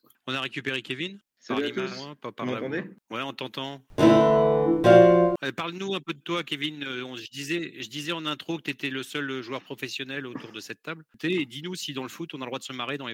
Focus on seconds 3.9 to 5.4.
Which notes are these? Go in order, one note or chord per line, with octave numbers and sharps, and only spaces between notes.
D3 E3 G#3 A3 E4
F3 F#4 D5 F5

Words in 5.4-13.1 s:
Euh, parle-nous un peu de toi, Kevin. Euh, je, disais, je disais en intro que tu étais le seul joueur professionnel autour de cette table. Et dis-nous si dans le foot, on a le droit de se marrer dans les